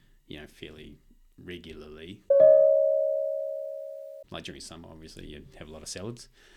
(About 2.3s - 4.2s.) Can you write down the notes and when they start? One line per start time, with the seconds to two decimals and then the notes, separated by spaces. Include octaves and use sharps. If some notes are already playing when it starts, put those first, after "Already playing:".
Already playing: C#5
2.40 D#5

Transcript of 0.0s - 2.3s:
you know, fairly regularly.